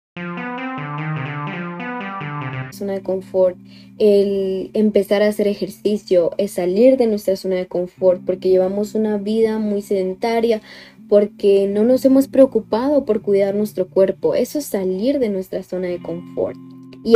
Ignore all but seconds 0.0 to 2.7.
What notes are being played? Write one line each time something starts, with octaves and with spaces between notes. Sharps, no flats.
F3
B3
C4
D3
D#3
C3
D3
G3
F3
B3
G3
D3
C3
C3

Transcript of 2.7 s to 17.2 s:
zona de confort, el empezar a hacer ejercicio, es salir de nuestra zona de confort, porque llevamos una vida muy sedentaria, porque no nos hemos preocupado por cuidar nuestro cuerpo, eso es salir de nuestra zona de confort. Y